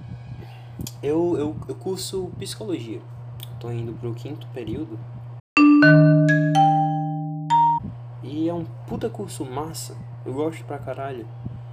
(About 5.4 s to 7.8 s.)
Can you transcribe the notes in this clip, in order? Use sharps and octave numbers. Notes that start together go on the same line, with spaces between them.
D4
D#3
G#6
G5
A#5